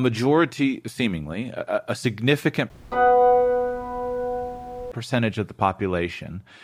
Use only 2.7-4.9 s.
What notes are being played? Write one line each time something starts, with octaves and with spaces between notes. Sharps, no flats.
B3 B4 F#5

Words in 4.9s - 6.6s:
percentage of the population